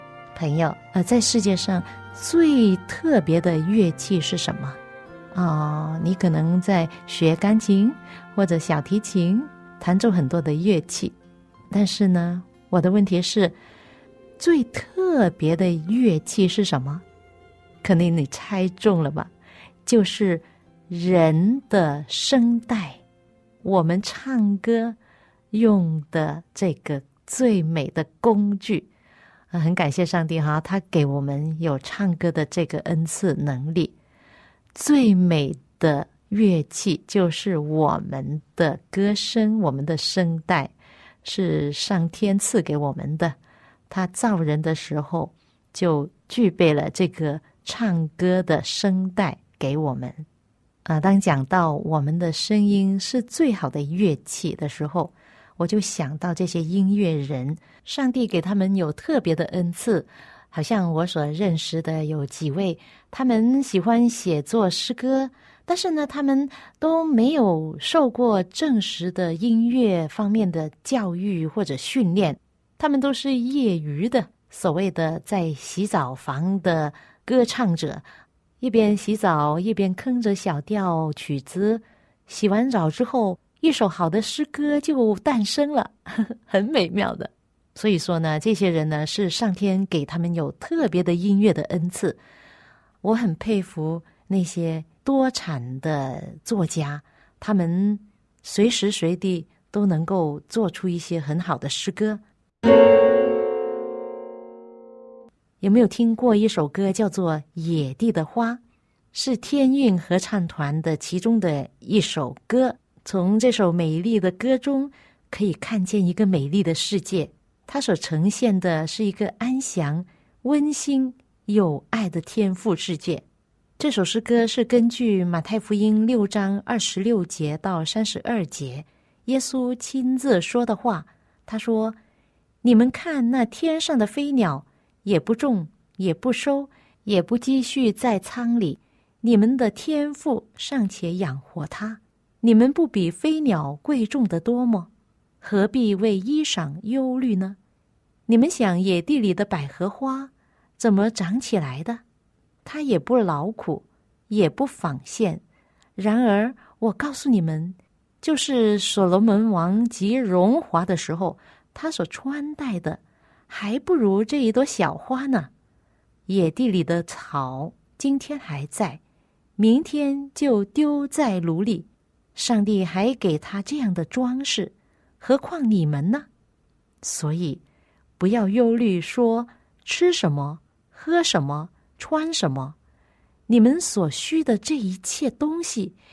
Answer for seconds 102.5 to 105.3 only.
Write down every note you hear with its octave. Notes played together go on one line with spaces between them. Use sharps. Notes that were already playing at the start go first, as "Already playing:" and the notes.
A#3 C4 F#4 A4 C#5